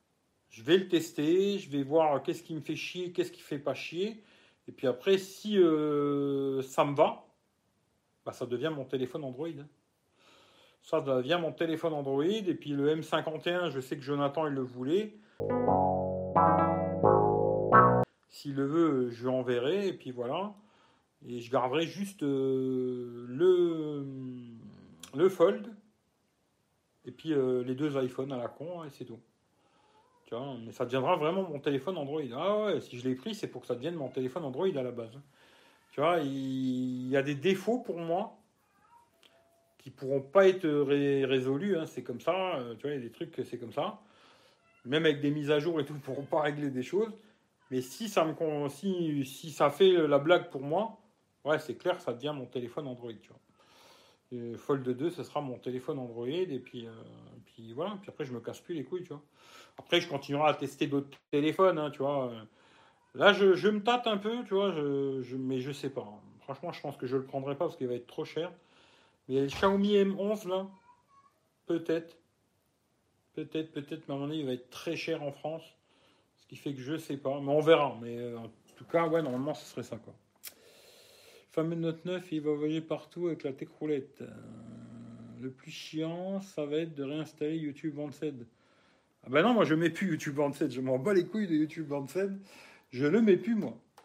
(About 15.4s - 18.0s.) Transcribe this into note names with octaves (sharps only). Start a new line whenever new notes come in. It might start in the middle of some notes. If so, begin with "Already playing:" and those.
Already playing: G#1 G#2
B3
F#2 C#3 F#3
F#2 E3 E4
D#4
E4
G#1 G#2 F#3
B1 B2 F#3 A3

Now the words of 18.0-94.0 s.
S'il le veut, je lui enverrai. Et puis voilà. Et je garderai juste euh, le, le Fold. Et puis euh, les deux iPhones à la con. Hein, et c'est tout. Tu vois, mais ça deviendra vraiment mon téléphone Android. Ah ouais, si je l'ai pris, c'est pour que ça devienne mon téléphone Android à la base. Tu vois, il y a des défauts pour moi qui pourront pas être résolus. Hein, c'est comme ça. Euh, tu vois, il y a des trucs que c'est comme ça. Même avec des mises à jour et tout, ils pourront pas régler des choses. Mais si ça me si, si ça fait la blague pour moi, ouais, c'est clair, ça devient mon téléphone Android. Tu vois. Fold 2, ce sera mon téléphone Android et puis, euh, puis voilà. Puis après, je me casse plus les couilles, tu vois. Après, je continuerai à tester d'autres téléphones, hein, tu vois. Là, je, je, me tâte un peu, tu vois, je, je, mais je sais pas. Franchement, je pense que je le prendrai pas parce qu'il va être trop cher. Mais le Xiaomi M11 là, peut-être. Peut-être, peut-être, mais à mon avis, il va être très cher en France. Ce qui fait que je sais pas. Mais on verra. Mais euh, en tout cas, ouais, normalement, ce serait ça, quoi. Fameux Note 9, il va voyager partout avec la técroulette. Euh, le plus chiant, ça va être de réinstaller YouTube Vanced. Ah ben non, moi je mets plus YouTube Vanced. Je m'en bats les couilles de YouTube Vanced. Je le mets plus, moi.